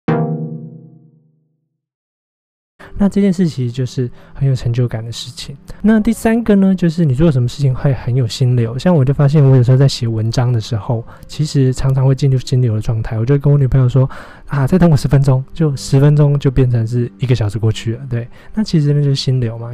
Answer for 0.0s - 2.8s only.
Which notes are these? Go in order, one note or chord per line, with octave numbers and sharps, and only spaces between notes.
C3 D#3 E3 A#3